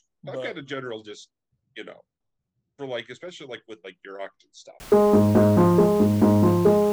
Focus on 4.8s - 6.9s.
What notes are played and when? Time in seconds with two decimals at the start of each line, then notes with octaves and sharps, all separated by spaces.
4.92 G#3
5.13 G#2
5.35 G#2
5.57 F3
5.78 G#3
6.00 G#2
6.22 G#2
6.42 F3
6.65 G#3